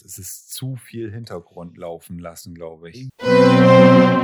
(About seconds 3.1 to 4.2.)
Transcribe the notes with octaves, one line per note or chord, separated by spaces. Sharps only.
B2 F#3 C4 B4
C5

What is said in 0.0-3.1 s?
Es ist zu viel Hintergrund laufen lassen, glaube ich.